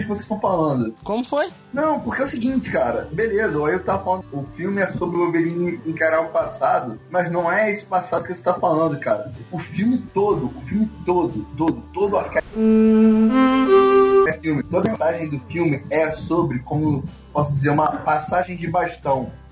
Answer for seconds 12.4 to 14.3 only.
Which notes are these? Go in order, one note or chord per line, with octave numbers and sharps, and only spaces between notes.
A3
C4
G4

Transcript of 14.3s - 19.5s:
filme, toda a mensagem do filme é sobre, como posso dizer, uma passagem de bastão.